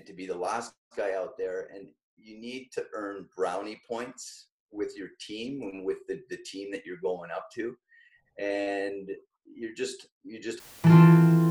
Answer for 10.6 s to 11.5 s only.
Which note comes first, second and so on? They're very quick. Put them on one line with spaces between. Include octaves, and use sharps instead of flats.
E3 A4 F4 C4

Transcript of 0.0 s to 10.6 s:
to be the last guy out there. And you need to earn brownie points with your team and with the, the team that you're going up to and you just you just